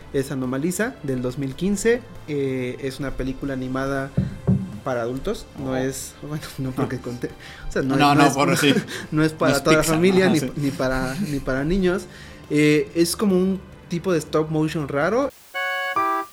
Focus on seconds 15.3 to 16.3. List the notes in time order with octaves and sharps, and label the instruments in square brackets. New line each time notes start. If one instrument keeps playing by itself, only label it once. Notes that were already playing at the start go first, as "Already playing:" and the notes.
[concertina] C#5 F#5 F#6
[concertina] E4 G4 [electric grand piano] D6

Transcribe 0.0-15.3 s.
Es Anomalisa del 2015. Eh, es una película animada para adultos. No Oh. es. Bueno, no porque conté. O sea, No, no, no, es, por sí. no es para No es toda Pixar, la familia ajá, ni, sí. ni para, ni para niños. Eh, es como un tipo de stop motion raro.